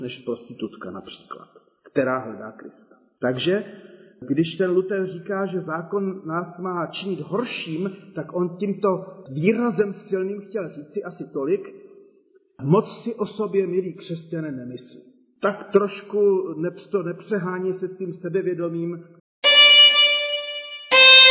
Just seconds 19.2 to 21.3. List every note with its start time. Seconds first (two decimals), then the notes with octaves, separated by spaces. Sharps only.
19.44 D5
20.91 C5